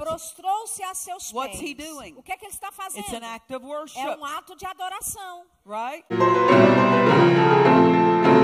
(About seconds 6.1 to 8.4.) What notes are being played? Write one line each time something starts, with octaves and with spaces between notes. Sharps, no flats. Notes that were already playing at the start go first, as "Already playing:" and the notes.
Already playing: A#2 F#3 A#3
C5
B4
C2 B2 G3 C4 C#5
D5
C5
B4
C#2 C#3 F3 A#4
A4
G#4
A#2 F3 A3 C4 A4
A4
C#3 F#3 A3 C4 A4